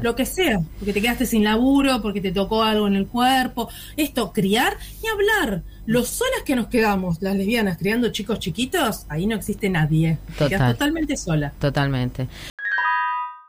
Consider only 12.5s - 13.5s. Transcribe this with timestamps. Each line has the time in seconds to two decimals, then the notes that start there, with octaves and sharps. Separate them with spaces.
12.59 G#6
12.65 A#6
12.72 G6
12.78 B5
12.85 D#6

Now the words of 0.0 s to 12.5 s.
Lo que sea, porque te quedaste sin laburo, porque te tocó algo en el cuerpo. Esto, criar y hablar. Los solas que nos quedamos, las lesbianas, criando chicos chiquitos, ahí no existe nadie. Total. totalmente sola. Totalmente.